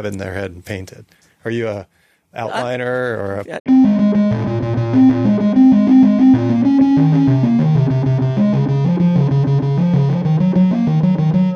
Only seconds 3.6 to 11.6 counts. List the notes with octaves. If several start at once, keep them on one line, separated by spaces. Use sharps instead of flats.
C4
G#3
G#3
G#3
A#2
A#2
A#2
A#2
C4
A#2
G#3
G#3
C4
G#3
C4
G#3
C4
A#2
A#3
C#4
C#4
D#3
C#4
C3
A#3
D#3
C3
C3
C3
C3
G#3
C#3
C#3
F3
F3
C#3
C#3
C#3
C#3
F3
C#3
F3
D#3
F#3
F#3
A#3
D#3
F#3
D#3
F#3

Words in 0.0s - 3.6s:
it in their head and paint it. Are you a outliner or a,